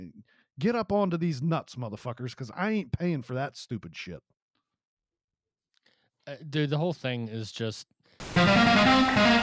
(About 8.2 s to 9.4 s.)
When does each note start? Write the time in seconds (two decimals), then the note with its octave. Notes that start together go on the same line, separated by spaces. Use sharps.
8.37 F3
8.47 G3
8.56 A#3
8.67 A#3
8.76 G#3
8.86 C4
9.17 G#3
9.25 A#3